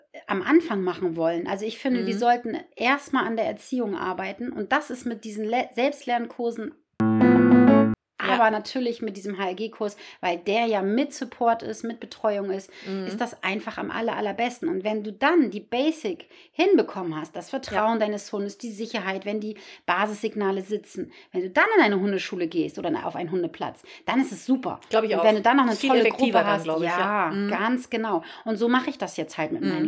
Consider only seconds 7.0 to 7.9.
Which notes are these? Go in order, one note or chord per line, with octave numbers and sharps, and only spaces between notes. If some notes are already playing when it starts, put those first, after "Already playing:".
Already playing: A2
F3 B3
B3
A2 B3
A3 C#4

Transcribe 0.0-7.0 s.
am Anfang machen wollen. Also ich finde, die Mhm. sollten erstmal an der Erziehung arbeiten und das ist mit diesen Le Selbstlernkursen,